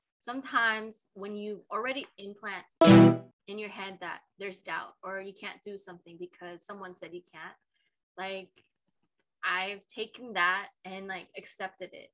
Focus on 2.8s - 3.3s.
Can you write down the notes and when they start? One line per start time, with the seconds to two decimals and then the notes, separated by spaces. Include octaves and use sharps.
2.81 E4
2.84 E3
2.87 G3
2.90 B2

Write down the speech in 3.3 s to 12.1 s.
in your head that there's doubt or you can't do something because someone said you can't, like I've taken that and like accepted it.